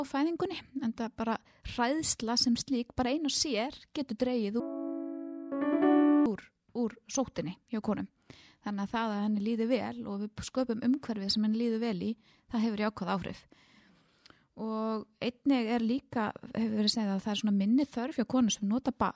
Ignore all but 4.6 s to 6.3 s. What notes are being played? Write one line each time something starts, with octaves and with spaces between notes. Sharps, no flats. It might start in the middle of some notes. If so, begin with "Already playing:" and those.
Already playing: C#4 E4
C#4
D4
E4
D4 F#4